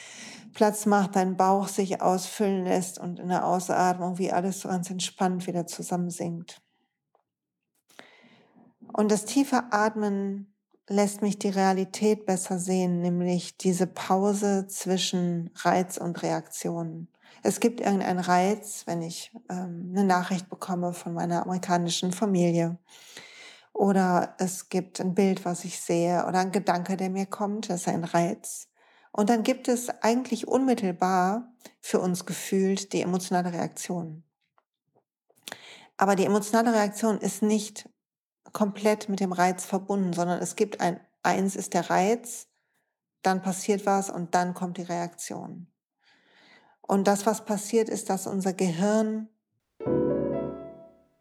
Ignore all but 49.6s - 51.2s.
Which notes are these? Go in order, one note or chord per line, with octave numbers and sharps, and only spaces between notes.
A4
D2 C#3 F#3 B3 E4 B4
C#5
E5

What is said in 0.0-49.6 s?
Platz macht, dein Bauch sich ausfüllen lässt und in der Ausatmung, wie alles so ganz entspannt wieder zusammensinkt. Und das tiefe Atmen lässt mich die Realität besser sehen, nämlich diese Pause zwischen Reiz und Reaktion. Es gibt irgendeinen Reiz, wenn ich ähm, eine Nachricht bekomme von meiner amerikanischen Familie. Oder es gibt ein Bild, was ich sehe, oder ein Gedanke, der mir kommt, das ist ein Reiz. Und dann gibt es eigentlich unmittelbar für uns gefühlt die emotionale Reaktion. Aber die emotionale Reaktion ist nicht komplett mit dem Reiz verbunden, sondern es gibt ein, eins ist der Reiz, dann passiert was und dann kommt die Reaktion. Und das, was passiert, ist, dass unser Gehirn